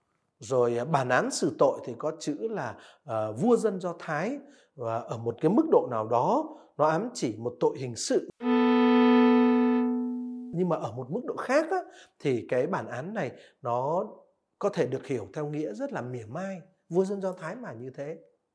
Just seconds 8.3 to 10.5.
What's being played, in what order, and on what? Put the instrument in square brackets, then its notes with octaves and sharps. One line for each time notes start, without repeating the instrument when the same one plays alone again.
[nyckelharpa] B3 A4